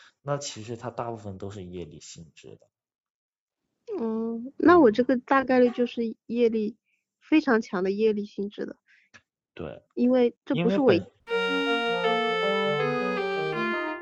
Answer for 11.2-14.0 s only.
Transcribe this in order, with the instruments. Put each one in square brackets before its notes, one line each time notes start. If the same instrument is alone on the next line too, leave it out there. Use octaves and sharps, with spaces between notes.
[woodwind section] F#3 [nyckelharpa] A#4
[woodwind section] C#4
A#3
F3
[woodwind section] A#3 [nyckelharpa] A4
[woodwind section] F3
G3
D3
[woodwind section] B3 [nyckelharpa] G#4
[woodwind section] F#3
[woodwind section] F#3 [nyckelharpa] G4
[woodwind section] D#3
[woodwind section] A3 [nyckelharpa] F4
[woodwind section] D#4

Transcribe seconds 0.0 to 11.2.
那其实它大部分都是业力性质的。嗯，那我这个大概率就是业力非常强的业力性质的。对。因为这不是我